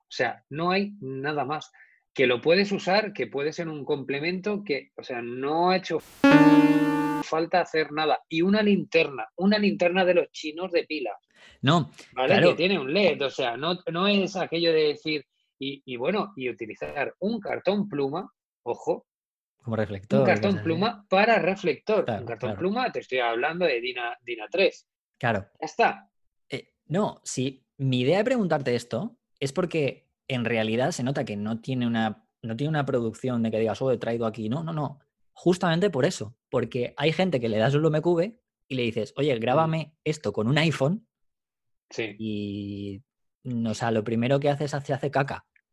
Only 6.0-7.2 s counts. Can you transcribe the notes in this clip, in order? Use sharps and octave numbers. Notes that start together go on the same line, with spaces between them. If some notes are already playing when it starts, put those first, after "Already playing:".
C#4
D#3 D4